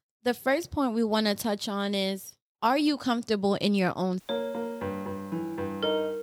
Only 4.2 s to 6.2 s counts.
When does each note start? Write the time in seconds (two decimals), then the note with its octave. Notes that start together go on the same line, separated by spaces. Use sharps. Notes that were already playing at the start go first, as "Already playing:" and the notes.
4.29 A#3 C#5
4.54 A#3
4.81 G2
5.06 G2
5.32 E3
5.58 G2
5.83 D#4 A#4